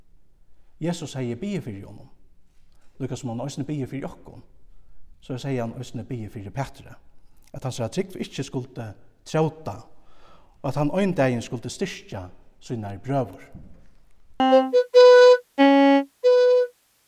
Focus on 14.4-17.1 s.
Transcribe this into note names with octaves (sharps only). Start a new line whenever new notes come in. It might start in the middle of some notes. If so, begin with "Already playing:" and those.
Already playing: C4
C5
B4
B4
C#4
B4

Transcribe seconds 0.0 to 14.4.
Jesus sier bie for jonom, lukka som han òsne bie for jokkom, så sier han òsne bie for Petre, at han sier at Trygg ikke skulle trauta, og at han øyndagen skulle styrkja sine brøver.